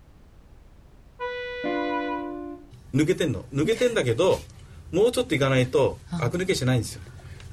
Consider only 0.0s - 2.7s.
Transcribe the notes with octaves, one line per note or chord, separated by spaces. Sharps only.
B4
D4 F4